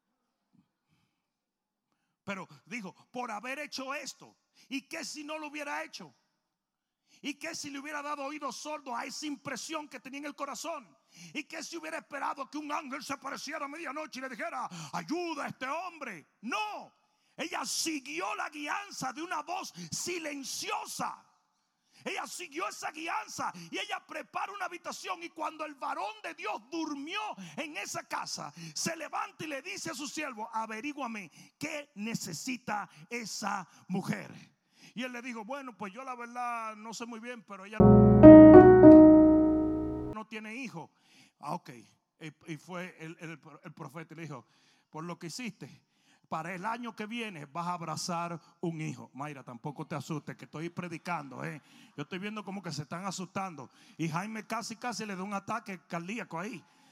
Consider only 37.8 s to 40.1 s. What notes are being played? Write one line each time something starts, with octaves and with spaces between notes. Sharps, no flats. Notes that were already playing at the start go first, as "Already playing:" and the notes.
Already playing: C#2 B2 F#3
D#4
F#4
D#4